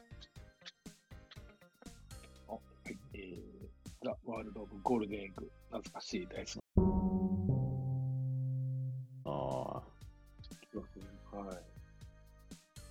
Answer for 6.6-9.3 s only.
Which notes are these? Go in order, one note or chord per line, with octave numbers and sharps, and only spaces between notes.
F#2 F#3 G3
C3